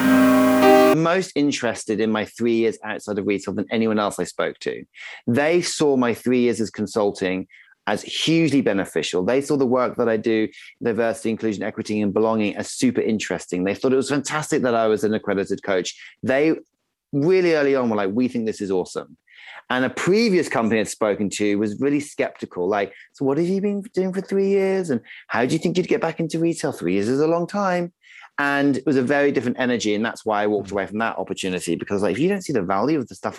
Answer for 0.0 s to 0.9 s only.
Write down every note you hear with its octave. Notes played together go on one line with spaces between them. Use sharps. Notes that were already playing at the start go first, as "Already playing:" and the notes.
Already playing: G2 D#3 G#3 C4 D#4
D#4 G4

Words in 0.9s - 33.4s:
most interested in my three years outside of retail than anyone else I spoke to. They saw my three years as consulting as hugely beneficial. They saw the work that I do, diversity, inclusion, equity, and belonging as super interesting. They thought it was fantastic that I was an accredited coach. They really early on were like, we think this is awesome. And a previous company I'd spoken to was really skeptical. Like, so what have you been doing for three years? And how do you think you'd get back into retail? Three years is a long time. And it was a very different energy. And that's why I walked mm. away from that opportunity because like, if you don't see the value of the stuff